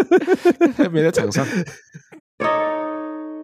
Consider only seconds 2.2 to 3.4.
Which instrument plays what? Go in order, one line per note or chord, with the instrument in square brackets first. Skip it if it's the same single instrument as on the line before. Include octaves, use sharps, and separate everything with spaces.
[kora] D#4 A4 C#5 D5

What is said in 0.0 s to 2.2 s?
他 没在场上。